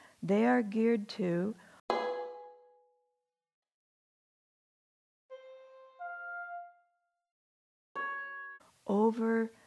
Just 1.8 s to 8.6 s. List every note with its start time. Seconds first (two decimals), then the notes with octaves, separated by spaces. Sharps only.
1.90 G#4 B4
5.31 C5
6.01 F5
7.95 C#5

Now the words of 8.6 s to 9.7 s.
over